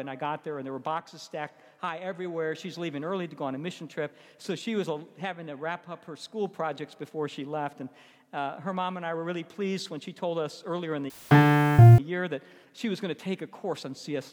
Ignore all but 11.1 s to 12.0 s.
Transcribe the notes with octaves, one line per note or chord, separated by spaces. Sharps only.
D3 A5
A#2 F4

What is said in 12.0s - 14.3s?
year that she was going to take a course on C.S.